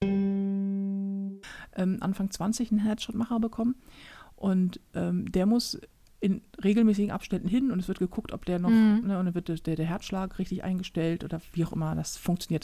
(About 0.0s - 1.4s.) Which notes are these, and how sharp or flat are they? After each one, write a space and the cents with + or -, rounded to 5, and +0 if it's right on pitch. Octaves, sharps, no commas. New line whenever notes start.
G3 +0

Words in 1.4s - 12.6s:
ähm, Anfang 20 einen Herzschrittmacher bekommen. Und ähm, der muss in regelmäßigen Abständen hin und es wird geguckt, ob der noch, Mhm. ne, und dann wird der, der Herzschlag richtig eingestellt oder wie auch immer das funktioniert,